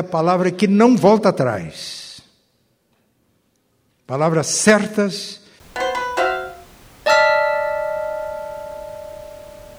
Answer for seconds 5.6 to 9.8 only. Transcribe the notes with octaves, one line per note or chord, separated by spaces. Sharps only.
B3 C5
B4
F#4 C5 E5 F5
D5 D#5 A5 E6 F6 B6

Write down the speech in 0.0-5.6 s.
palavra que não volta atrás. Palavras certas,